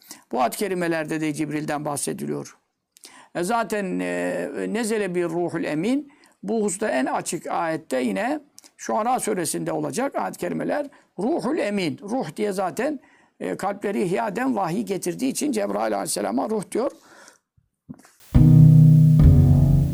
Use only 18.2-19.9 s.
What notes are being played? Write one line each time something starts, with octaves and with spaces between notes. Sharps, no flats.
B2 D#3
F#1 E2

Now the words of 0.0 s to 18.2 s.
Bu ad kelimelerde de Cibril'den bahsediliyor. E zaten e, nezele bir ruhul emin bu hususta en açık ayette yine Şuara suresinde olacak ayet kelimeler ruhul emin. Ruh diye zaten e, kalpleri ihya eden vahiy getirdiği için Cebrail aleyhisselama ruh diyor.